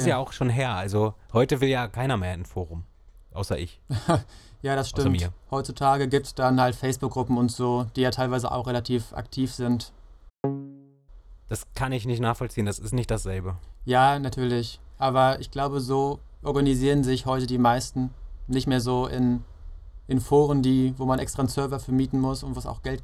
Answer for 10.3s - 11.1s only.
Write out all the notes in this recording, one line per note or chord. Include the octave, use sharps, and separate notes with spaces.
C#3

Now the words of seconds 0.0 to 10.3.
ist ja auch schon her. Also heute will ja keiner mehr in ein Forum. Außer ich. ja, das stimmt. Heutzutage gibt es dann halt Facebook-Gruppen und so, die ja teilweise auch relativ aktiv sind.